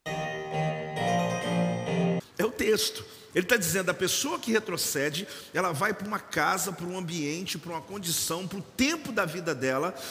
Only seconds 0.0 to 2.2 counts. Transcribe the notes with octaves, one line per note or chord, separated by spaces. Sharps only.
D#2 D#3 D#5
D#2 D#3
A#1 A#2 F3 A#4
C5
D#5
C5
A#1 A#2 F3 C5
F2 C3 D#3